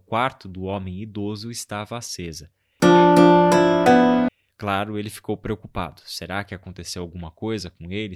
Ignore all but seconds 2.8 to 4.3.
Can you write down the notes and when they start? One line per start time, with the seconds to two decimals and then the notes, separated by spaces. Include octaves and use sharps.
2.82 F3 D4
3.16 F3 D4
3.52 F3 E4
3.86 B3 E4